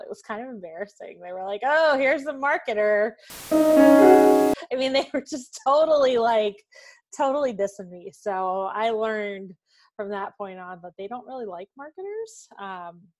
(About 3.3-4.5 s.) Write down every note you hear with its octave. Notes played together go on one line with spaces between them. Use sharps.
D#4
D#4
C#4
G#4
F#4